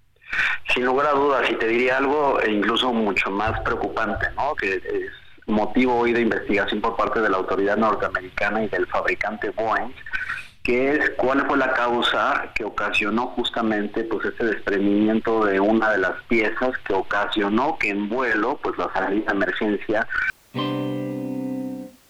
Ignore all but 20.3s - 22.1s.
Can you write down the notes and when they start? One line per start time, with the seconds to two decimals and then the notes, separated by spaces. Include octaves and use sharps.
20.54 C2 C3 B3 C4 D4 C6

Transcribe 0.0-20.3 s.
Sin lugar a dudas, y te diría algo e incluso mucho más preocupante, ¿no? Que es motivo hoy de investigación por parte de la autoridad norteamericana y del fabricante Boeing, que es cuál fue la causa que ocasionó justamente pues este desprendimiento de una de las piezas que ocasionó que en vuelo pues la salida de emergencia